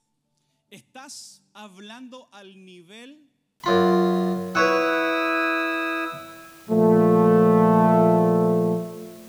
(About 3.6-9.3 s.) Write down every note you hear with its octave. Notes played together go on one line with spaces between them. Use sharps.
F#2 F4 B5
E4 B4 C#5 F#5 D#6 E6
A#2 F3 A3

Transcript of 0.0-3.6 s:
¿Estás hablando al nivel